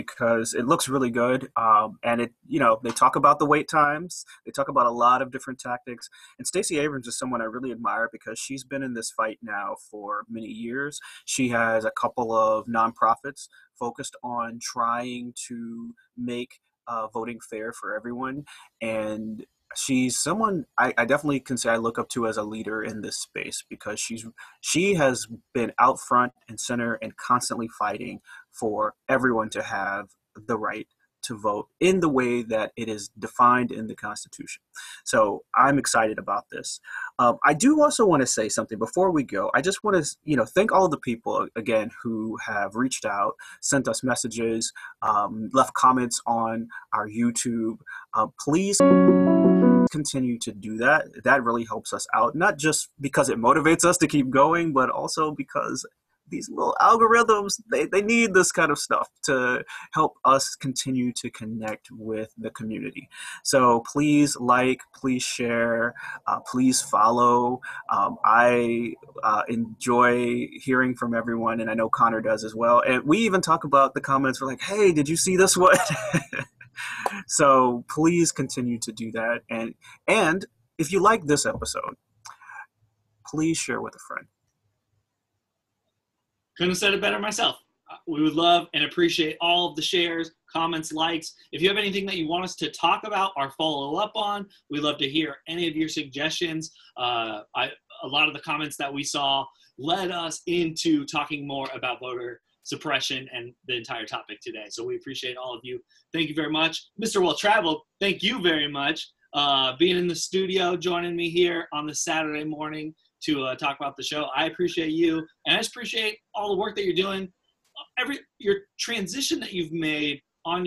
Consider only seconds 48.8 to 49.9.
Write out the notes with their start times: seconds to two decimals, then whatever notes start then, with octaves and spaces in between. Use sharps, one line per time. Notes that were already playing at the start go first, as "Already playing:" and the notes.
Already playing: F#3 C#4 C#5
48.90 F#3
49.08 F#3
49.27 E4
49.44 F#3
49.62 B3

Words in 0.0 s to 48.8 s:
because it looks really good. Um, and it, you know, they talk about the wait times. They talk about a lot of different tactics. And Stacey Abrams is someone I really admire because she's been in this fight now for many years. She has a couple of nonprofits focused on trying to make uh, voting fair for everyone. And she's someone I, I, definitely can say I look up to as a leader in this space because she's she has been out front and center and constantly fighting for everyone to have the right to vote in the way that it is defined in the Constitution. So I'm excited about this. Um, I do also want to say something before we go. I just want to, you know, thank all the people again who have reached out, sent us messages, um, left comments on our YouTube. Uh, please